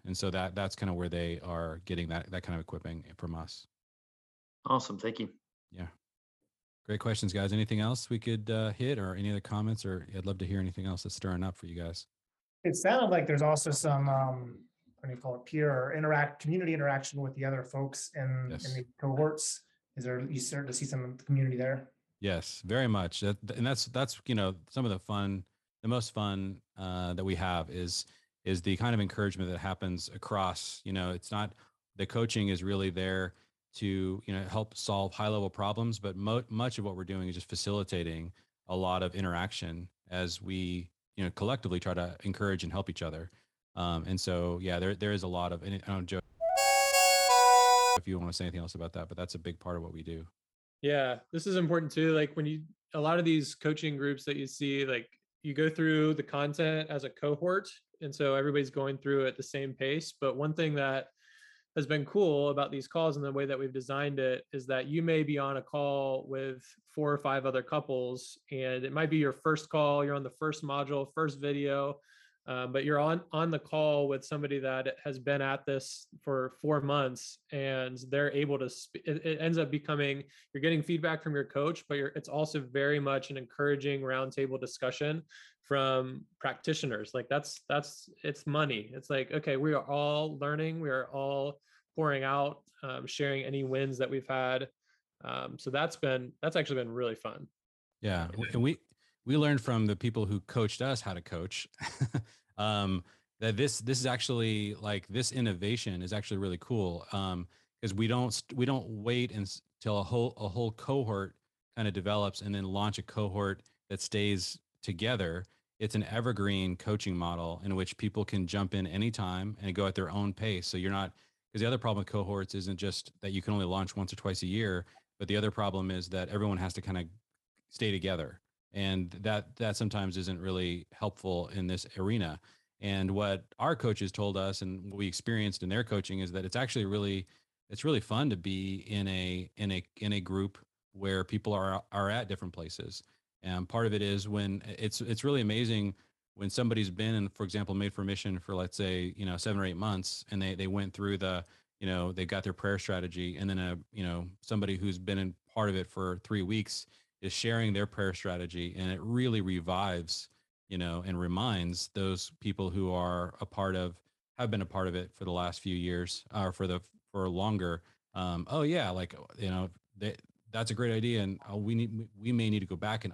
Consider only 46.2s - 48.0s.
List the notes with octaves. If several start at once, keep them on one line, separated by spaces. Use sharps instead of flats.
E5
F#5
C#5 G5
C#5 F#5
B4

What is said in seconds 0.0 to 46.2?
And so that that's kind of where they are getting that that kind of equipping from us. Awesome. Thank you. Yeah. Great questions, guys. Anything else we could uh, hit or any other comments or I'd love to hear anything else that's stirring up for you guys. It sounded like there's also some, um, what do you call it, peer interact, community interaction with the other folks in, yes. in the cohorts. Is there, you start to see some community there? Yes, very much. and that's, that's, you know, some of the fun, the most fun uh, that we have is, is the kind of encouragement that happens across, you know, it's not, the coaching is really there to you know help solve high level problems but mo- much of what we're doing is just facilitating a lot of interaction as we you know collectively try to encourage and help each other. Um, and so yeah there there is a lot of and i don't know joe